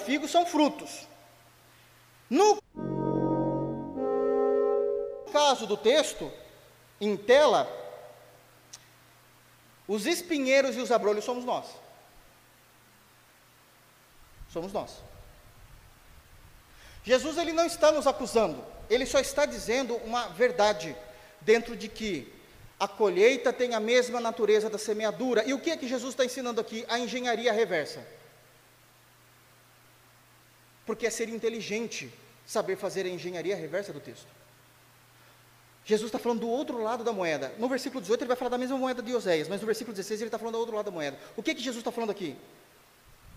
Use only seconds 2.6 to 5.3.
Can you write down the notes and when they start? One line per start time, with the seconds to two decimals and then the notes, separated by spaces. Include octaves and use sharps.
2.76 F#1 D#4
3.95 C4 G#4 A#4 C#5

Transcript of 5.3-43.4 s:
caso do texto, em tela, os espinheiros e os abrolhos somos nós somos nós. Jesus ele não está nos acusando, ele só está dizendo uma verdade dentro de que a colheita tem a mesma natureza da semeadura. E o que é que Jesus está ensinando aqui? A engenharia reversa. Porque é ser inteligente saber fazer a engenharia reversa do texto. Jesus está falando do outro lado da moeda. No versículo 18 ele vai falar da mesma moeda de Oséias, mas no versículo 16 ele está falando do outro lado da moeda. O que é que Jesus está falando aqui?